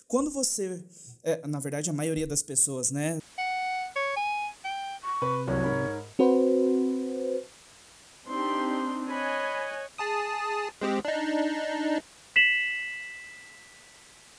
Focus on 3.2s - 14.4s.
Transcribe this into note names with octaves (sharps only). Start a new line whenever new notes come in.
F#5
C#5
G#5
G5
C#6
C3 B4
F#1 C2 F#3 C#5
G#2 A#4 B5
C4 F#4 B4 C5
C4 D4 D#4 G4 C6
C#5 D#5 G#5 B5 F#6
G#4 A5 D#6
G#3 C4 G4
D4 D#4
B6 C7 E7 F#7